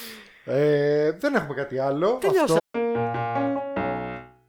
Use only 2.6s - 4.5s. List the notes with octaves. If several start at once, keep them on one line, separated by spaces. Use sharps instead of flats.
A#3
A#2
A#2
C#4
C#4
B1